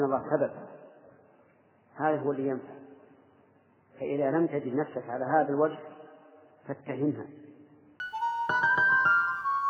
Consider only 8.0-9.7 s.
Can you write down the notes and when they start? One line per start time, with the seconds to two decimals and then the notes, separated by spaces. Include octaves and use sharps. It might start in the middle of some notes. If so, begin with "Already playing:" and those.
Already playing: F#6
8.12 A5
8.20 A#5
8.49 B5 F#6
8.61 A#5 G6
8.68 B5
8.77 G6
8.87 C6 F#6
9.05 D6 F6
9.25 C6
9.34 D6
9.43 C#6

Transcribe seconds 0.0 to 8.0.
الله سبب هذا هو اللي ينفع. فإذا لم تجد نفسك على هذا الوجه فاتهمها